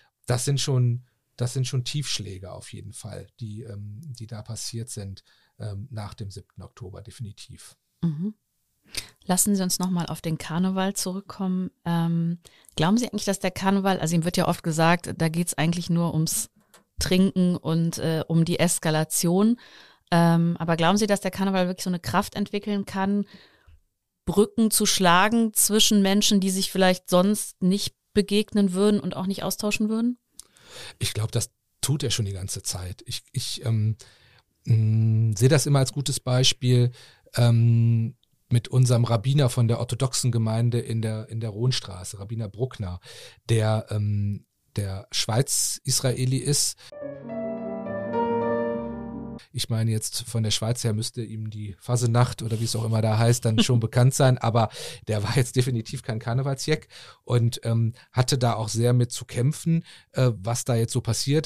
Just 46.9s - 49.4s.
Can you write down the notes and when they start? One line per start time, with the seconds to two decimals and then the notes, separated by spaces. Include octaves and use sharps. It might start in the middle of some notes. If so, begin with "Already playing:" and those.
46.92 D5
47.01 C#3 C#5
47.22 A#3
47.29 E5
47.43 G3
47.57 E5
47.64 G3
47.86 A2 D5
48.06 A#3
48.13 A#4
48.27 A2
48.41 D5
48.49 A#3
48.69 C#2
48.91 G3
49.12 C#3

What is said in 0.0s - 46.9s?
das sind schon das sind schon Tiefschläge auf jeden Fall, die, ähm, die da passiert sind ähm, nach dem 7. Oktober, definitiv. Mhm. Lassen Sie uns nochmal auf den Karneval zurückkommen. Ähm, glauben Sie eigentlich, dass der Karneval, also ihm wird ja oft gesagt, da geht es eigentlich nur ums Trinken und äh, um die Eskalation. Ähm, aber glauben Sie, dass der Karneval wirklich so eine Kraft entwickeln kann, Brücken zu schlagen zwischen Menschen, die sich vielleicht sonst nicht begegnen würden und auch nicht austauschen würden? Ich glaube, das tut er schon die ganze Zeit. Ich, ich ähm, mm, sehe das immer als gutes Beispiel ähm, mit unserem Rabbiner von der orthodoxen Gemeinde in der, in der Rohnstraße, Rabbiner Bruckner, der ähm, der Schweiz-Israeli ist.